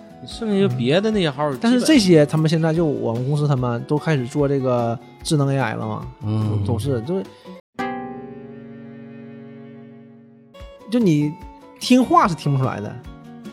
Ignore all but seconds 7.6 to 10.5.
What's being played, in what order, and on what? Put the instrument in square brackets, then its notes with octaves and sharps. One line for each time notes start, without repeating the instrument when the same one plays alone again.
[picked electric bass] B1 B3 [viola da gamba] A#2 C#3 [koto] G4 G#4 C5